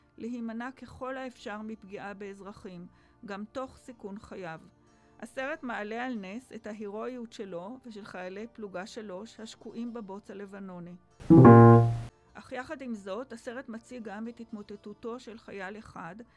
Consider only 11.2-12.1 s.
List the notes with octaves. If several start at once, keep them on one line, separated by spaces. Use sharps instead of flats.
E3
C3
A#2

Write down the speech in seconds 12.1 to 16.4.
אך יחד עם זאת, הסרט מציג גם את התמוטטותו של חייל אחד